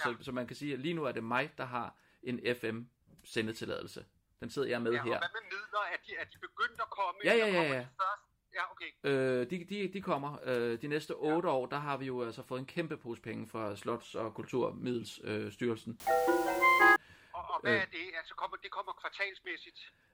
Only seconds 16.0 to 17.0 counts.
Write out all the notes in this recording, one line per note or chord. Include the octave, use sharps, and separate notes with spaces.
B4 E5 G5
E4 F4 C5
C#5 F#5 A#5
C6
E4 F4 G#4 G5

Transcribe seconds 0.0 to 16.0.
Så, så man kan sige, at lige nu er det mig, der har en FM-sendetilladelse. Den sidder jeg med Ja, og her. hvad med midler? Er de, er de begyndt at komme? Ja, ja, ja, ja. de først? Ja, okay. Øh, de, de, de kommer. Øh, de næste otte år, der har vi jo altså fået en kæmpe pose penge fra Slots- og Kulturmiddelsstyrelsen.